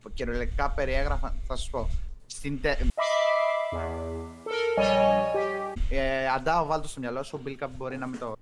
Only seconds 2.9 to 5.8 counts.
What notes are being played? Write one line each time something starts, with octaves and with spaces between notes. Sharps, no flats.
D#5 E5 B5 D6 C7
E2
A4 A#4
A#1 G3 C#5 D#5 G#5
G4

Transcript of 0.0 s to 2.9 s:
Κυριολεκτικά περιέγραφα, θα σας πω. Στην τε...